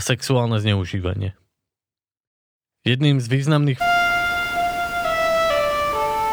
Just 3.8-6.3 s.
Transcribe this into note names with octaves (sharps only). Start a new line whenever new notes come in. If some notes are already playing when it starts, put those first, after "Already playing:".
Already playing: F5
F5
E5
D5
A4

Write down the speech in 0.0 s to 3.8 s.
sexuálne zneužívanie. Jedným z významných